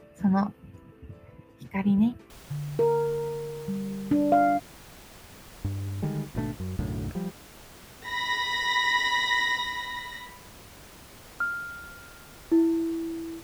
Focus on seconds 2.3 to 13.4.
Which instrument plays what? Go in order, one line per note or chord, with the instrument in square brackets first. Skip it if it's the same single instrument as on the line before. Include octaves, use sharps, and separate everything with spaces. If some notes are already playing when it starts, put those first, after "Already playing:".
[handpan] D3
A#4
G3
D4
F5
[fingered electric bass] G2
D3 D#3 G3 G#3
G#1 B2 A3 D4
F#2
B1 F#2 A2 D3
F3 G3
[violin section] B5 A#6
[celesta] F6
E4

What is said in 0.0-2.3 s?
その光ね。